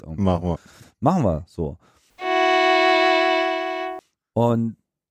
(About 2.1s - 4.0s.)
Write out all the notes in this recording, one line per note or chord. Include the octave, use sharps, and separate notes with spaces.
E4 F#4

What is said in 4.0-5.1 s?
Und